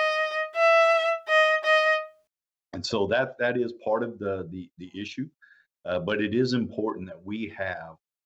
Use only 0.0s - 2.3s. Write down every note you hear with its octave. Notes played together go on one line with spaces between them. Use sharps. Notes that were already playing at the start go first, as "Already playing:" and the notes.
Already playing: D#5
E5
D#5
D#5